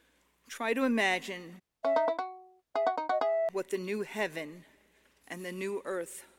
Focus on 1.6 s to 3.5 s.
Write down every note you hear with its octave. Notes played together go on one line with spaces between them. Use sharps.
C#4 E5
D#4
E4
F#4
G#4 E5
F#4
D#4
F#4 D#5
G#4 E5